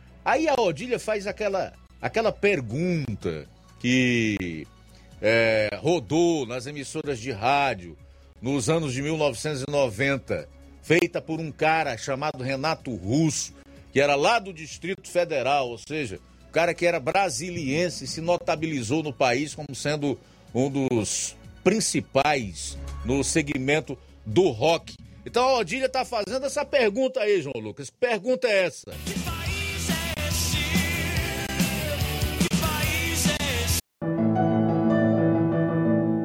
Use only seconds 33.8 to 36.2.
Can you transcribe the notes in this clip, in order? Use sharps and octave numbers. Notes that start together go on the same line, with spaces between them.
E3 D5
A2 E5
E3 F#5
A2 F#5
E3 E5
A2
D5
A2
D5
E3
E3 E5
E3 D5
E3 D5
A2 D5
A2